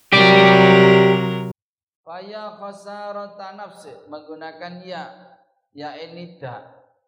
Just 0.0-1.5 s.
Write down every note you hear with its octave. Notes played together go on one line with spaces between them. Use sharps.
C3 F#3 G4 A#4 D5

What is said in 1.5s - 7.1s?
Faya khasarata nafsin menggunakan ya. Ya ini tidak